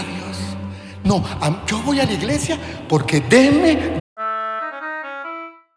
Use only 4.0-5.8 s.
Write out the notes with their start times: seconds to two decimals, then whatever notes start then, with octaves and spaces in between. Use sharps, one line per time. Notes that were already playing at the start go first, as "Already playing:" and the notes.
4.18 A3 E5
4.61 D#4
4.71 C#4
4.81 D#4
5.03 C#4
5.24 E4